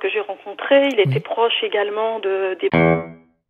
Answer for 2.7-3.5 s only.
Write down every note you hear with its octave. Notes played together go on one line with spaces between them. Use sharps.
E2